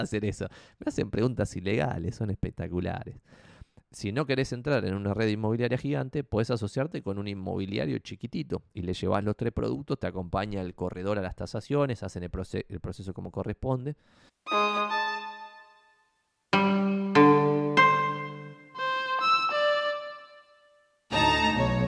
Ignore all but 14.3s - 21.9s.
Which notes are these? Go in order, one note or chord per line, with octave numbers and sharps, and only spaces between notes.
G#3 D#6
A5
G3
D3
C5
C5
E6
D5
D2 A2 D#4 A5 A#5
B1 C#5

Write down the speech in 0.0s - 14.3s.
hacer eso. Me hacen preguntas ilegales, son espectaculares. Si no querés entrar en una red inmobiliaria gigante, puedes asociarte con un inmobiliario chiquitito y le llevas los tres productos, te acompaña el corredor a las tasaciones, hacen el, proceso como corresponde.